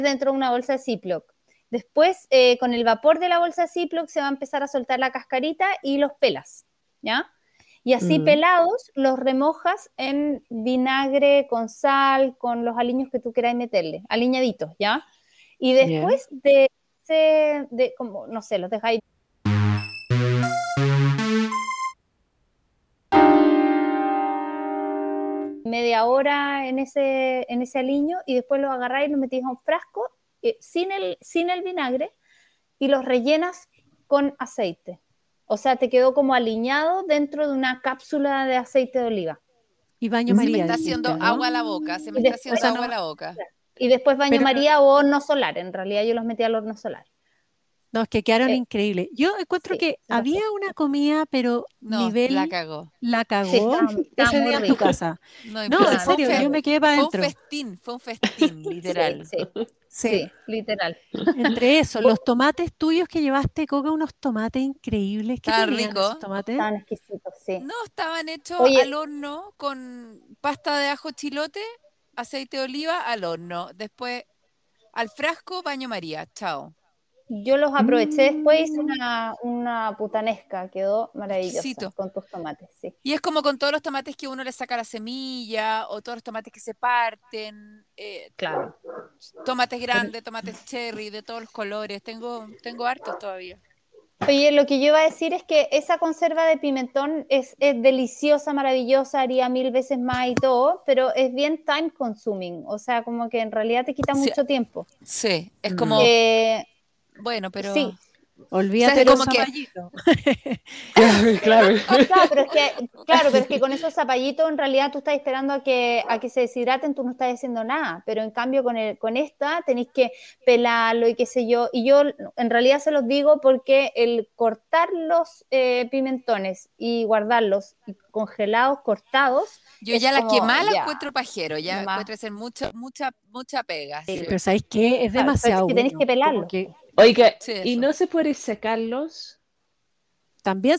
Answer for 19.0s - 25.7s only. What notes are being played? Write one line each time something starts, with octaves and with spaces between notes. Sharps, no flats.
G#2
E7
B2
F5
C#3
A3
C6
D4 D#4 F4 G4